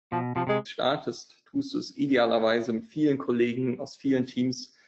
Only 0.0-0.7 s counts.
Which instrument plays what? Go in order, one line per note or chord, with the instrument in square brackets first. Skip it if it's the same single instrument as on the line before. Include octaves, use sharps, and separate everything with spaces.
[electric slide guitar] B2 [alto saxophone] F3
[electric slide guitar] C3 [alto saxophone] F3
[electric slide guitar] C3 [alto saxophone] G#3